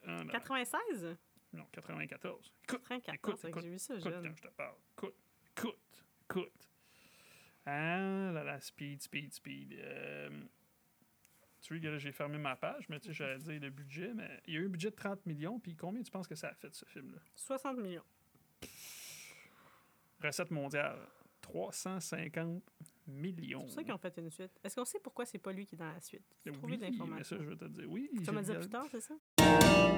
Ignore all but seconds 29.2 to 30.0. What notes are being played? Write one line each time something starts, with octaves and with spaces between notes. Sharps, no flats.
A#1 D#3
A#1 G3